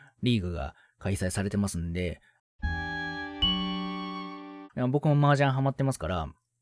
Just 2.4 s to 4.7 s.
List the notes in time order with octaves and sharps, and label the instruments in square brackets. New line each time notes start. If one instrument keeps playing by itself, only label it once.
[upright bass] E2 [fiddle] D4 G4 [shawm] G#5
[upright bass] F#3 [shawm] C#6 [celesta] F#7